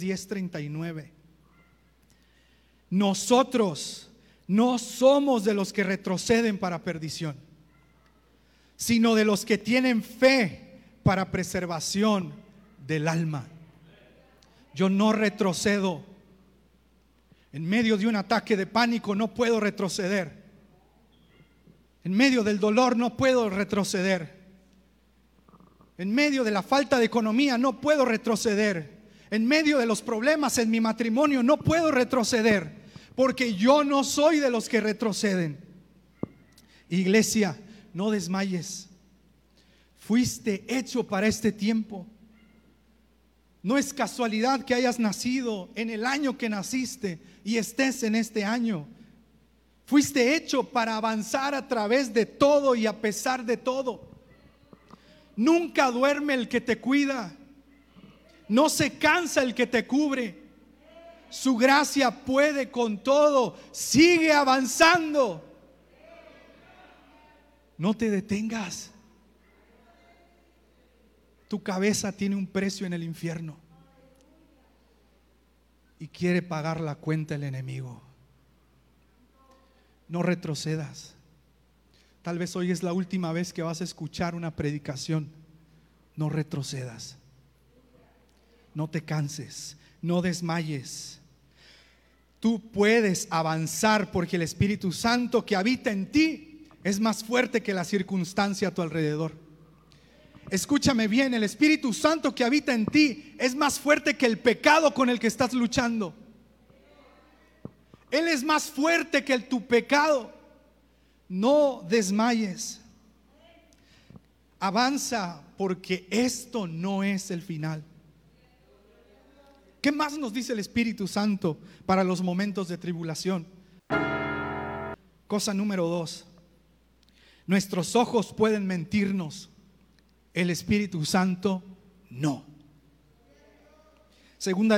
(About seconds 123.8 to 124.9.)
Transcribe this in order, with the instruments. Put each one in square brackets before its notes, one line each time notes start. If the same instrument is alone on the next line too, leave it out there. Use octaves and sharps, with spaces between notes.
[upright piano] F1 D3 E4 G#4 F6 C7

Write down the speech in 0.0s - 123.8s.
10:39 nosotros no somos de los que retroceden para perdición, sino de los que tienen fe para preservación del alma. Yo no retrocedo. En medio de un ataque de pánico no puedo retroceder. En medio del dolor no puedo retroceder. En medio de la falta de economía no puedo retroceder. En medio de los problemas en mi matrimonio no puedo retroceder porque yo no soy de los que retroceden. Iglesia, no desmayes. Fuiste hecho para este tiempo. No es casualidad que hayas nacido en el año que naciste y estés en este año. Fuiste hecho para avanzar a través de todo y a pesar de todo. Nunca duerme el que te cuida. No se cansa el que te cubre. Su gracia puede con todo. Sigue avanzando. No te detengas. Tu cabeza tiene un precio en el infierno. Y quiere pagar la cuenta el enemigo. No retrocedas. Tal vez hoy es la última vez que vas a escuchar una predicación. No retrocedas. No te canses. No desmayes. Tú puedes avanzar porque el Espíritu Santo que habita en ti es más fuerte que la circunstancia a tu alrededor. Escúchame bien, el Espíritu Santo que habita en ti es más fuerte que el pecado con el que estás luchando. Él es más fuerte que tu pecado. No desmayes. Avanza porque esto no es el final. ¿Qué más nos dice el Espíritu Santo para los momentos de tribulación?